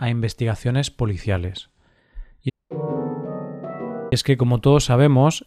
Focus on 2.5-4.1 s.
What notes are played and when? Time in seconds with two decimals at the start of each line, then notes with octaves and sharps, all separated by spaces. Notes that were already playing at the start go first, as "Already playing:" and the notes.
2.71 D3 E3 D4 F#4 A#4 B4
2.88 D#3 B3 C4 G#4 A4
3.24 F#3 D#5
3.63 F#4 E5
3.79 A#3 E4 G4 B4